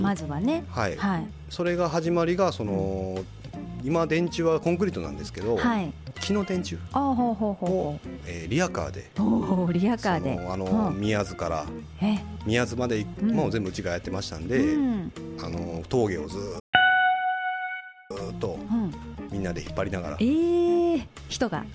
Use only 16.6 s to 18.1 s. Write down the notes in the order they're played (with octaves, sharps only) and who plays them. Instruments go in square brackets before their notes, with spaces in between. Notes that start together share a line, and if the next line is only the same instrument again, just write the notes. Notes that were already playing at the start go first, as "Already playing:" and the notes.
[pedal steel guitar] F#5